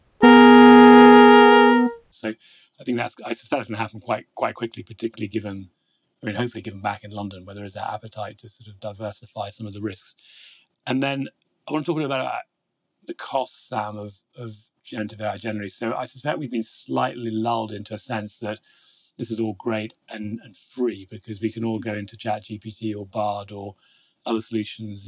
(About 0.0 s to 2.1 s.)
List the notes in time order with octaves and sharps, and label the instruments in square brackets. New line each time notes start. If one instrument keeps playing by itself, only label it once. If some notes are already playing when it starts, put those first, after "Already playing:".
[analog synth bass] B3 [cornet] G#4 [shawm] A#4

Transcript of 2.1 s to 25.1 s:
So I think that's, I suspect it's going to happen quite, quite quickly, particularly given, I mean, hopefully given back in London, where there is that appetite to sort of diversify some of the risks. And then I want to talk a bit about the costs, Sam, of, of generative AI generally. So I suspect we've been slightly lulled into a sense that this is all great and, and free because we can all go into ChatGPT or Bard or other solutions.